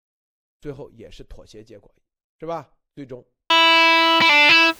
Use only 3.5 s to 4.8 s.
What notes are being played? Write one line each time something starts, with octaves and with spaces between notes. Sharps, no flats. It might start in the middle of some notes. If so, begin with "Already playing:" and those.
Already playing: E4
E4
D4
E4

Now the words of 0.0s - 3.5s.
最后也是妥协结果，是吧？最终